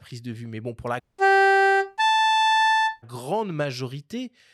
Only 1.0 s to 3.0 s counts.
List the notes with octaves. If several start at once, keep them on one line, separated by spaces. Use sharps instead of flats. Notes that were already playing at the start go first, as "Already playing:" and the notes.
G4
A5